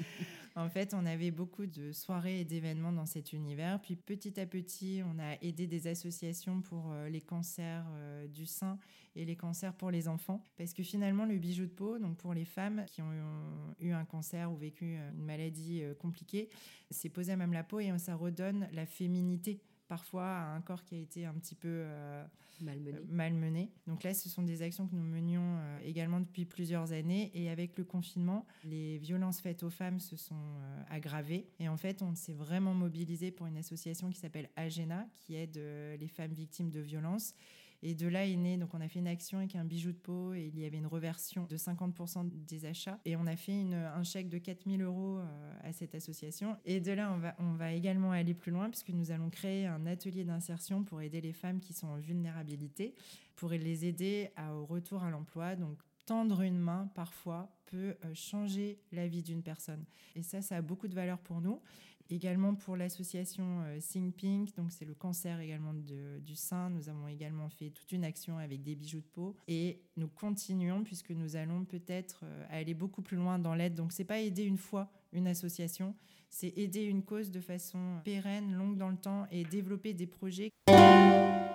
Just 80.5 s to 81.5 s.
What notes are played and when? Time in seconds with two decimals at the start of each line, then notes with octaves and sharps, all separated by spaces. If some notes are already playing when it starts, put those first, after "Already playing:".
80.68 G3
80.73 F#4
80.78 F4